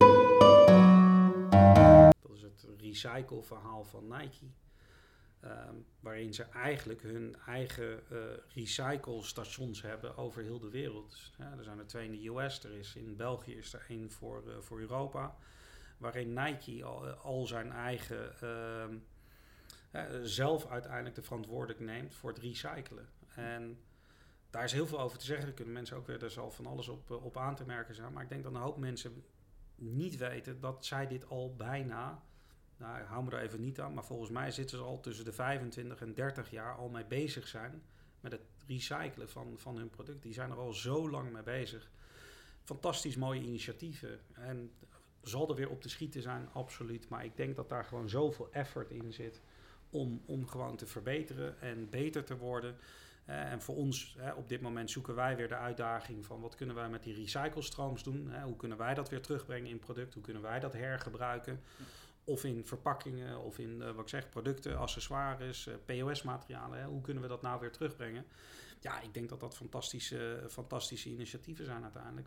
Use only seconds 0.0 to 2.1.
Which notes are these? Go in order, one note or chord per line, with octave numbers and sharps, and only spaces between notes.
B4
D5
F#3
G2
D#2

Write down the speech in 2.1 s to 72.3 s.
Dat is het recycle verhaal van Nike. Um, waarin ze eigenlijk hun eigen recycle stations hebben over heel de wereld. Dus, ja, er zijn er twee in de US, er is in België is er één voor, voor Europa. Waarin Nike al, al zijn eigen ehm, zelf uiteindelijk de verantwoordelijk neemt voor het recyclen. En daar is heel veel over te zeggen. Daar kunnen mensen ook weer, er zal van alles op, eh, op aan te merken zijn. Maar ik denk dat een hoop mensen niet weten dat zij dit al bijna, nou ik hou me er even niet aan, maar volgens mij zitten ze al tussen de 25 en 30 jaar al mee bezig zijn met het recyclen van, van hun product. Die zijn er al zo lang mee bezig. Fantastisch mooie initiatieven. En zal er weer op te schieten zijn, absoluut. Maar ik denk dat daar gewoon zoveel effort in zit om, om gewoon te verbeteren en beter te worden. Uh, en voor ons op dit moment zoeken wij weer de uitdaging van wat kunnen wij met die recyclestrooms doen? Hoe kunnen wij dat weer terugbrengen in product? Hoe kunnen wij dat hergebruiken? Of in verpakkingen, of in uh, wat ik zeg, producten, accessoires, uh, POS-materialen. Hoe kunnen we dat nou weer terugbrengen? Ja, ik denk dat dat fantastische, fantastische initiatieven zijn uiteindelijk.